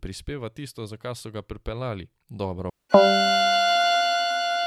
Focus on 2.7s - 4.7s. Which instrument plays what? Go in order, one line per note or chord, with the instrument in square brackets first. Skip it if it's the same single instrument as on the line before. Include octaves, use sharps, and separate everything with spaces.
[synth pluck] G3 [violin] F5 F#6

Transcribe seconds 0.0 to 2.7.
prispeva tisto, za kar so ga pripeljali, dobro